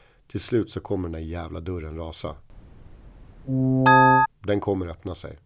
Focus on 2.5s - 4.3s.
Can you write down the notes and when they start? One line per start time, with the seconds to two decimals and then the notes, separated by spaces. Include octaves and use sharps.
3.48 C3
3.86 A5 D#6 G#6